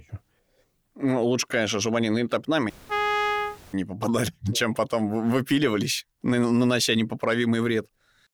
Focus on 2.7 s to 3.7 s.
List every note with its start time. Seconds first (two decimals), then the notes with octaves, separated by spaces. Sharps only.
2.91 G#4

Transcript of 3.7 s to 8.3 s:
не попадали, чем потом выпиливались, нанося непоправимый вред.